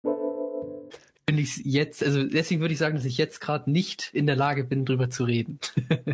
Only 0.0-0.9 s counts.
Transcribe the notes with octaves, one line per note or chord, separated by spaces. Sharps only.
B3 D4 A4 B4 C5 E5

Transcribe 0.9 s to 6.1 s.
finde ich jetzt, also deswegen würde ich sagen, dass ich jetzt gerade nicht in der Lage bin, drüber zu reden.